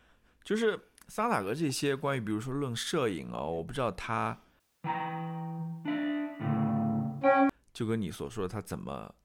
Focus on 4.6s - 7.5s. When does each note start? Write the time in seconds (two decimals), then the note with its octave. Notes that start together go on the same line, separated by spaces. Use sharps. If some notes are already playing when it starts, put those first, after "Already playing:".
4.84 E3 G5 A#5
5.85 D4 E5
6.39 D2 A2 C#3
7.24 C#4 G5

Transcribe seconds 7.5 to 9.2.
就跟你所说的他怎么。